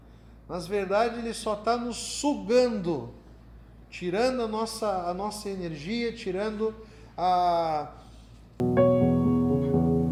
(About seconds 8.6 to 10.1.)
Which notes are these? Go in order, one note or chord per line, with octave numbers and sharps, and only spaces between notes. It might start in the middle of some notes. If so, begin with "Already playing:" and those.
Already playing: E2 B2 F#3
B2 C#5
E2
E2
C#3
E2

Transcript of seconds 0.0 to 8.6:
Nas verdade, ele só está nos sugando, tirando a nossa, a nossa energia, tirando a,